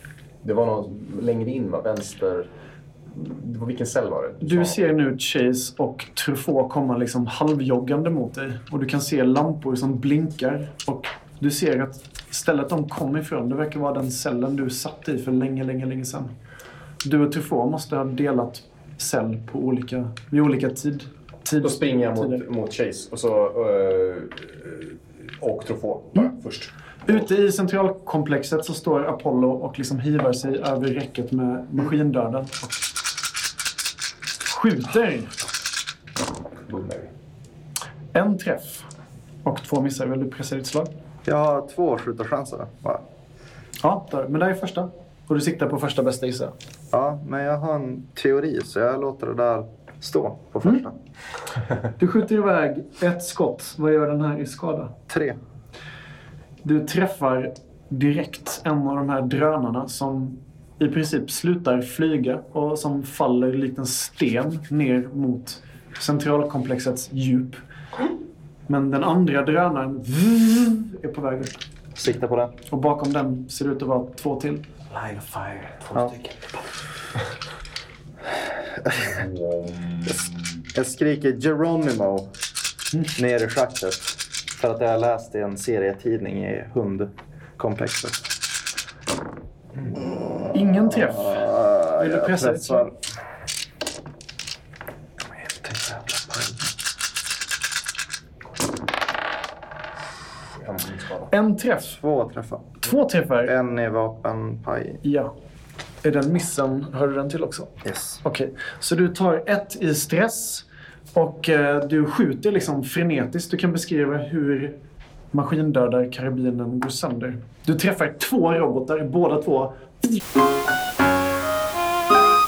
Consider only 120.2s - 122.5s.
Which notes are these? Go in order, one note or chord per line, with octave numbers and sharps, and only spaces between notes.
C#3 F4 C6
F#5 F#6
F#2 C#5
D#5
F4
G#3 G5 D#6